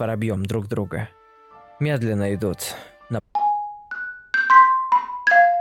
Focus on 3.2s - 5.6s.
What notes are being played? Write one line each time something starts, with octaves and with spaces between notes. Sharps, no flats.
G#5
F#6
G6
C6 G6 B6
B5
F5 G#6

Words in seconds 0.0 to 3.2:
воробьем друг друга. Медленно идут. На